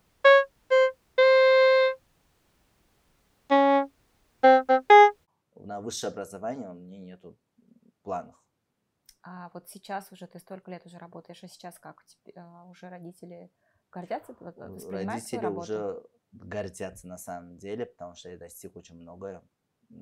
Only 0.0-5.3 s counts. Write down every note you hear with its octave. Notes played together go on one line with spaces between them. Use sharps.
C#5
C5
C5
C#4
C4
C4
G#4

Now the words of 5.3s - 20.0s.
на высшее образование у меня нету планов. А вот сейчас уже ты столько лет уже работаешь, а сейчас как? Тебе, а, уже родители гордятся, Родители уже гордятся на самом деле, потому что я достиг очень многое.